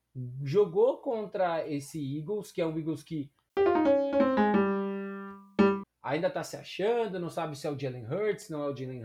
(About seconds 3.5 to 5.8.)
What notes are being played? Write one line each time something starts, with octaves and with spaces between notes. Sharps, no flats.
G4
F4
D#4
C#4
C#4
C4
G#3
G3
G3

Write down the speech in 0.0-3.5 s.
jogou contra esse Eagles, que é um Eagles que